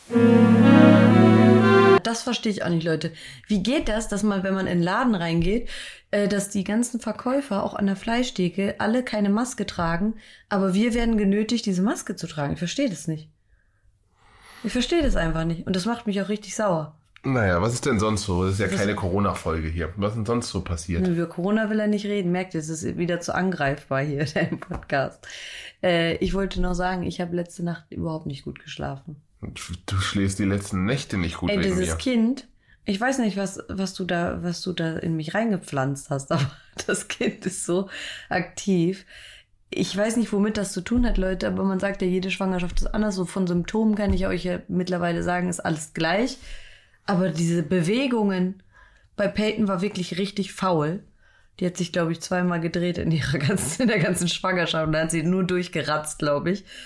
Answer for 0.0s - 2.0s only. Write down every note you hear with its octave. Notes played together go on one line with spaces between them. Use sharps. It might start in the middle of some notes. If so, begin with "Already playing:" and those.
A2 F#3 A#3 B3
C#4 D#4
E4 F#4
F4 G4